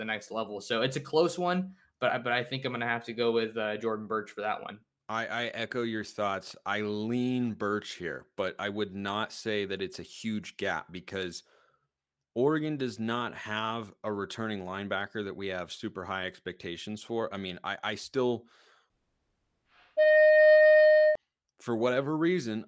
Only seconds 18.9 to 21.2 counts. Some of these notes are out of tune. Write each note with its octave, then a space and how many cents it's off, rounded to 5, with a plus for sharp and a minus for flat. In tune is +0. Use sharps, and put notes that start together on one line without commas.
D#5 -20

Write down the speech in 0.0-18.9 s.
the next level. So it's a close one, but but I think I'm going to have to go with uh, Jordan Burch for that one. I, I echo your thoughts. I lean Burch here, but I would not say that it's a huge gap because Oregon does not have a returning linebacker that we have super high expectations for. I mean, I, I still,